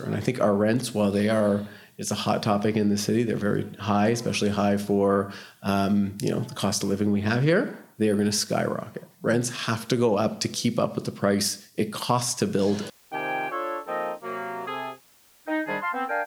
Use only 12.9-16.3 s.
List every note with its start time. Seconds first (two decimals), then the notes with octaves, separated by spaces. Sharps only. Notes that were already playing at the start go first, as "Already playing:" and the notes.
13.12 C3 D#3 F3 G4 G5 G#5
13.51 D4 F4 A4 C#5
13.87 F3 A#3 C4 D#4 A4 D#5
14.23 C3 F#3 A#3
14.66 C3 G#4 A4
15.48 D#4
15.67 G#2 D#3 G3 D4 G#4
15.82 F5 A5 C6
15.94 B3 C4
16.09 D4 A#4 F5 G5 G#5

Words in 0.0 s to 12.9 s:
And I think our rents, while they are, it's a hot topic in the city. They're very high, especially high for um, you know the cost of living we have here. They are going to skyrocket. Rents have to go up to keep up with the price it costs to build